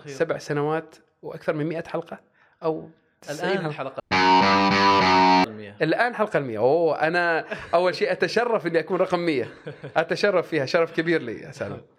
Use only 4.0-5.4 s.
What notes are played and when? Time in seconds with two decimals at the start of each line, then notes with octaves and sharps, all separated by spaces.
4.12 F#2
4.42 G2
4.71 G2
5.01 F#2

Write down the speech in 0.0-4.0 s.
خير. سبع سنوات وأكثر من 100 حلقة أو 90 الآن حلقة. الحلقة